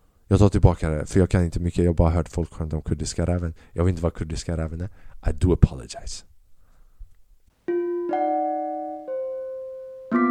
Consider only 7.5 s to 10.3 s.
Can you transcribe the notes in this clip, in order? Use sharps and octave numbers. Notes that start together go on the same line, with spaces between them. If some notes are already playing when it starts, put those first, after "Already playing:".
F4
D#4 D5 F#5
C5
A#3 B3 F4 D6 B6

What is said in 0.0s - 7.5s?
Jag tar tillbaka det, för jag kan inte mycket. Jag har bara hört folk skämta om kurdiska räven. Jag vet inte vad kurdiska räven är. I do apologize.